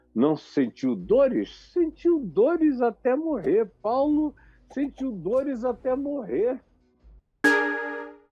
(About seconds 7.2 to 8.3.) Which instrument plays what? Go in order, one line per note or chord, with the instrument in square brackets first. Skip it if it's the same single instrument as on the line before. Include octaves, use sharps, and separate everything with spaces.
[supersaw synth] D4 G#4 A#4 [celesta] G#6